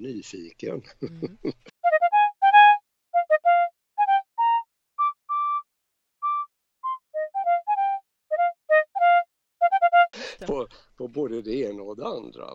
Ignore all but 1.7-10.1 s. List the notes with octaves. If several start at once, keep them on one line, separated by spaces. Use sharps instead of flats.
F5
D#5
F5
G#5
G5
G#5
F5
D#5
F5
G#5
G5
A#5
D6
D6
D6
C6
D#5
G5
F5
G#5
G5
D#5
F5
D#5
G5
F5
F5
G5
F5
F5